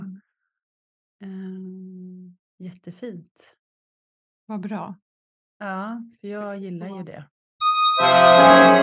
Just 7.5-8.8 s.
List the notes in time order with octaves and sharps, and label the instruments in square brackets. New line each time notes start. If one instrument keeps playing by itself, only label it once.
[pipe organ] D#6
[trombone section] C3 F3 [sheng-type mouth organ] C5 E5
[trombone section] D#2 G#4 [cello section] F#3 C#4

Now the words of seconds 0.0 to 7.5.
mm um, jättefint. Vad bra. Ja, för jag gillar ju det.